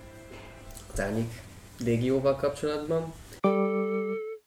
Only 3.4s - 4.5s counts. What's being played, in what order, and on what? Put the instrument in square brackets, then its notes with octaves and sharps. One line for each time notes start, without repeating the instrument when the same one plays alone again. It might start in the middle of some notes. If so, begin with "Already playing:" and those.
[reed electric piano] G3 D6 [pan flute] A4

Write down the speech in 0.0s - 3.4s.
Tárnyik légióval kapcsolatban,